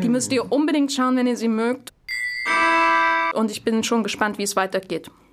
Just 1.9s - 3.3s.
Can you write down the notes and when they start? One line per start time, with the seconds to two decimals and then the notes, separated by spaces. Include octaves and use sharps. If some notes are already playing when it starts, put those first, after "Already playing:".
2.09 B6 C7
2.46 E4 D6 G6 C#7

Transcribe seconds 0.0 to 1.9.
Mm. Die müsst ihr unbedingt schauen, wenn ihr sie mögt.